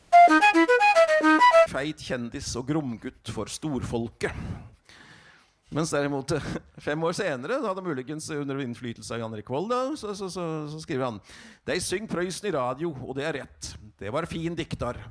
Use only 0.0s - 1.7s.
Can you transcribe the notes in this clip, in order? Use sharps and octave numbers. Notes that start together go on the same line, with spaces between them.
F5
D#4
G#5
E4
B4
G#5
E5
D#5
D#4
B5
E5